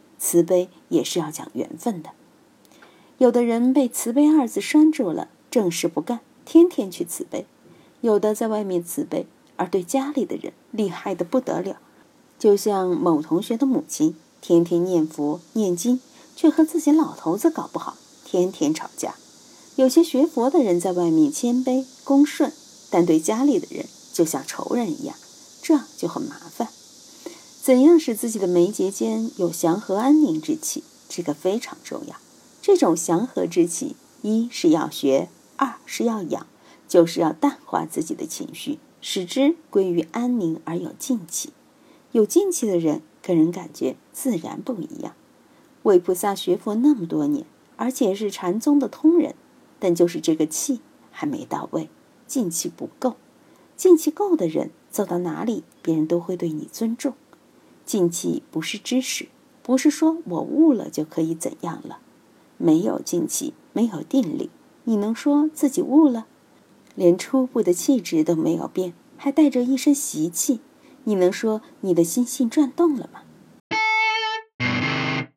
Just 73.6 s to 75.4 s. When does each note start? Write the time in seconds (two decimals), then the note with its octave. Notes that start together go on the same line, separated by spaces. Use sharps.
73.72 A4
74.60 G2 B2
74.81 C3 D#3